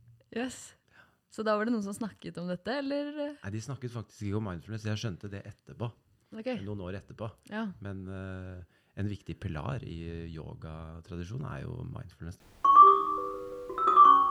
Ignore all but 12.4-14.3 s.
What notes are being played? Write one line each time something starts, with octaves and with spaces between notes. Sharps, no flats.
D#4 C#6
D6
G4 D#6
D#4
B4
B4
B4
F#4
E6
F#4 D#6
D6
C#4 C#6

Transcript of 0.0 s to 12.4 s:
Yes. Så da var det noen som snakket om dette, eller? Nei, De snakket faktisk ikke om mindfulness. Jeg skjønte det etterpå. Okay. Noen år etterpå. Ja. Men uh, en viktig pilar i yogatradisjonen er jo mindfulness.